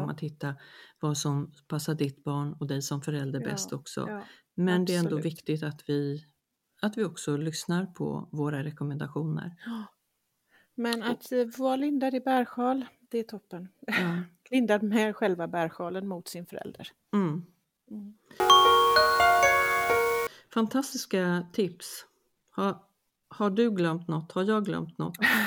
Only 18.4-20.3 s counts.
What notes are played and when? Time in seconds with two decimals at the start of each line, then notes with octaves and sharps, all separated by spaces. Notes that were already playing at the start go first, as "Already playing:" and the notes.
Already playing: F#4 G#4 A#4
18.50 C#6
18.65 A#4
18.96 D#5 F#6
19.20 F5
19.43 C#5 C#7
19.90 A#4 C#7